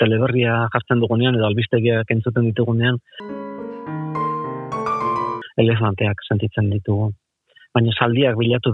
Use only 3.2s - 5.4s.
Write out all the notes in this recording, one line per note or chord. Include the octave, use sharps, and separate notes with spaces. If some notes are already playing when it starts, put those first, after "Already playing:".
Already playing: G#3 B5
C#4
A#3
D#3
A#3 C6
C3
A3 C#6
D6
A#2 C6
B5